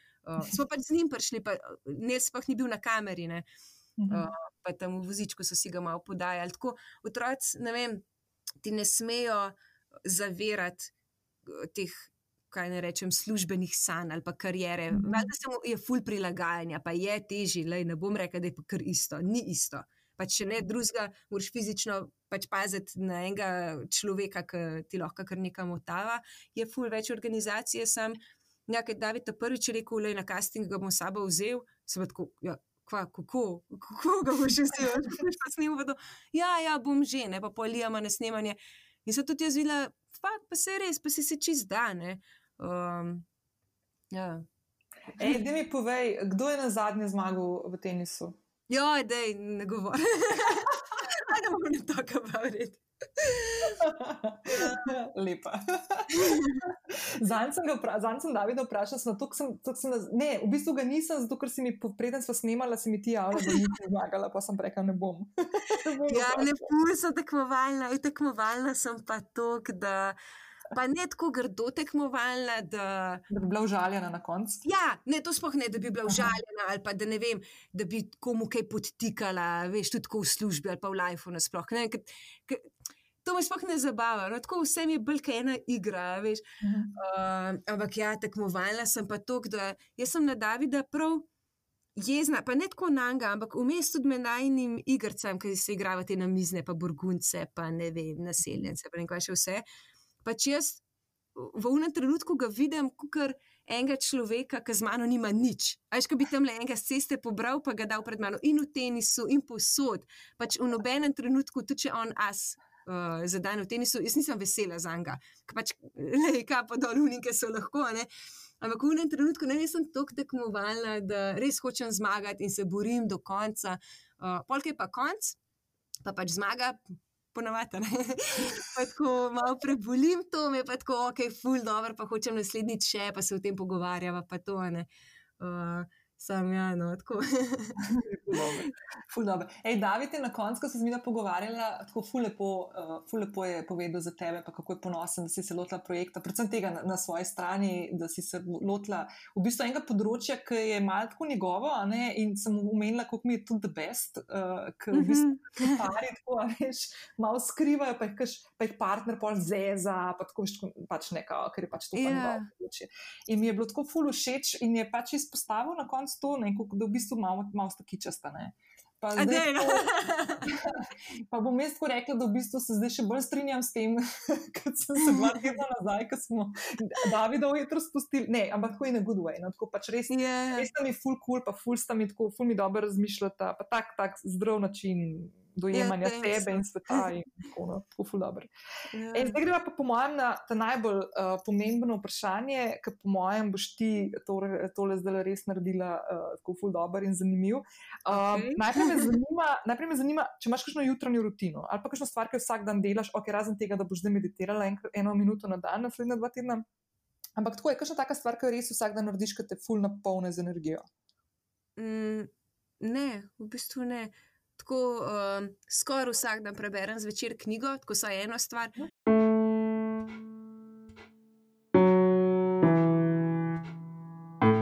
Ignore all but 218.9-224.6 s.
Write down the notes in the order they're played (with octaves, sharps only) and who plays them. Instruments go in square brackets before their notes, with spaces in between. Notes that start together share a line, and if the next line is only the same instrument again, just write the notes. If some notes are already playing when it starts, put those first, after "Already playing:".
[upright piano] A3
F#3
E3
A2